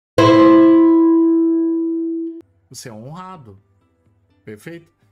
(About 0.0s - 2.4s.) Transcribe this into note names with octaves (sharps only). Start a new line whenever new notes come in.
E4 C5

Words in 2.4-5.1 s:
Você é honrado. Perfeito?